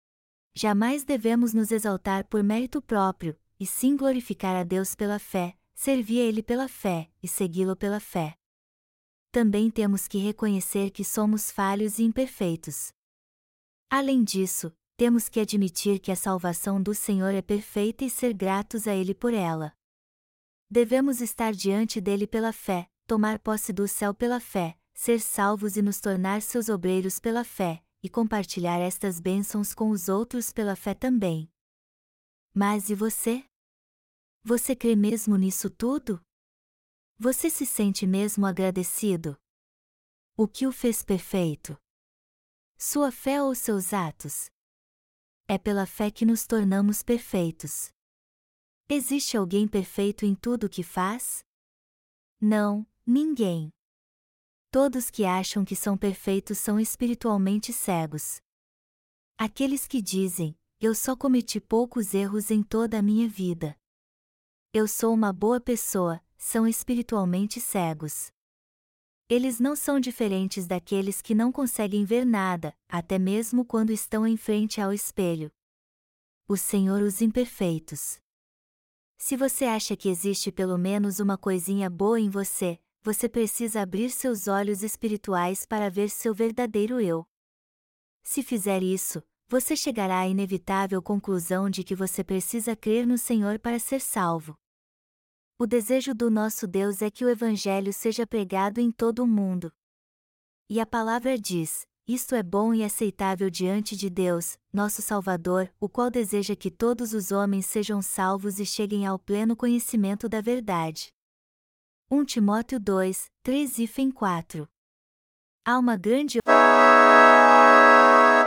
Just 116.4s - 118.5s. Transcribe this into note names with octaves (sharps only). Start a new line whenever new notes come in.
B3 D#4 G#4 C#5 E5